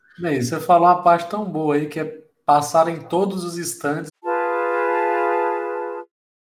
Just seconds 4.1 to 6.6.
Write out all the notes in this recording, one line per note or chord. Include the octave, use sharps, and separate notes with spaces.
F4 G#4 B4 A5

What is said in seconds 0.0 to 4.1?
Bem, você falou uma parte tão boa aí, que é passar em todos os estandes